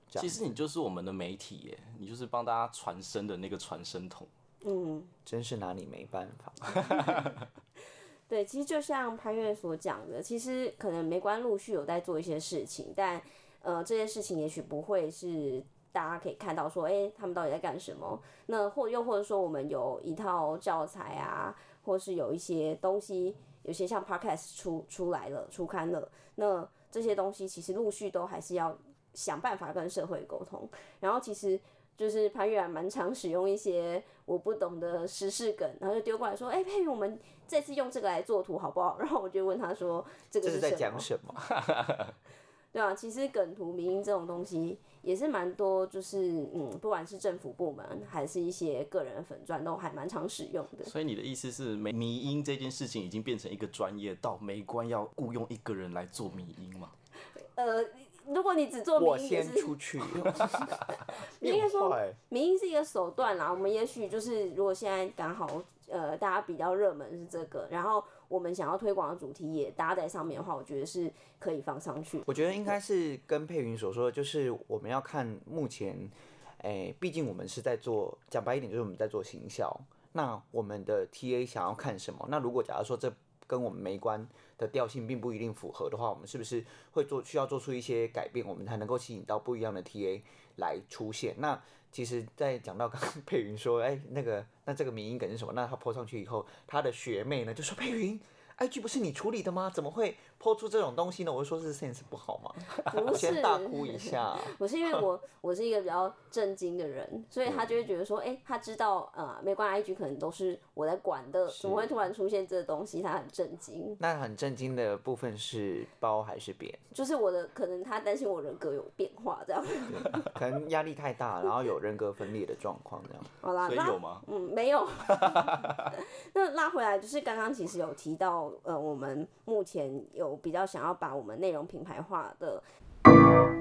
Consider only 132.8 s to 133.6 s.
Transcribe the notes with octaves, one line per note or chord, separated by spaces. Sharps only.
A1 C#3 A#3 C#6 D6 B6